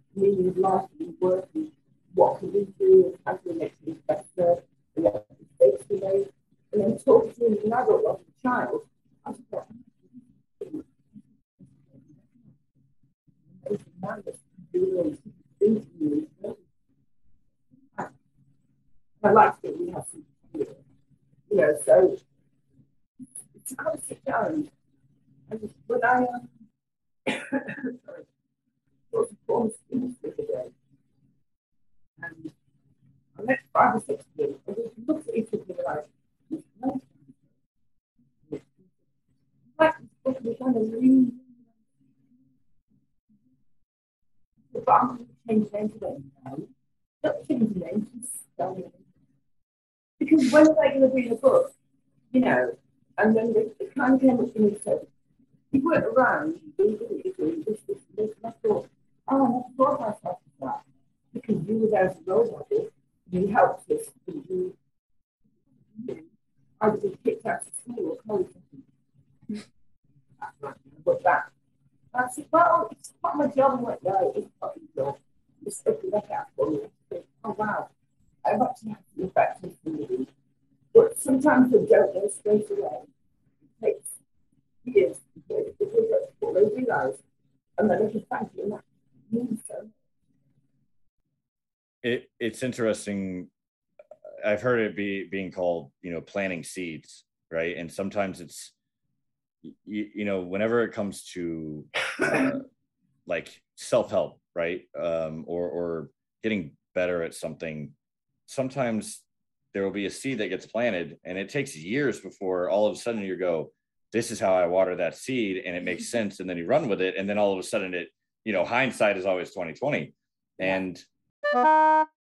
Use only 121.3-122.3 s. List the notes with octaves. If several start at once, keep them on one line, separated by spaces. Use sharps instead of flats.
D5
B3
D#4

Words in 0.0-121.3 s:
meaning of life and work and what can we do can we make things better what mistakes we. And then talking to as an adult, like a child, I just thought, amazing to I like that we have some, you know, so it's a constant challenge. And when I um, was former student the day, and I met five or six them, and we looked at each other like, was kind of really the bomb changed to now. Not change the names, just them. Because when are they going to read the book? You know, and then the, of came up to me and said, you weren't around, you didn't you this, this, this, and I thought, oh, I myself that. Because you were there as a role model, you helped us, you, you I was kicked out of school or college. But that, that's it. Well, it's not my job. I'm like, no, it's not your job. Just look at that for me. Oh, wow. Actually had to affect this community. But sometimes they don't know straight away. It takes years before they realize. And then they can thank you. That means so it it's interesting i've heard it be being called you know planting seeds right and sometimes it's you, you know whenever it comes to uh, like self-help right? Um or or getting better at something sometimes there will be a seed that gets planted and it takes years before all of a sudden you go this is how i water that seed and it makes sense and then you run with it and then all of a sudden it you know hindsight is always 2020 and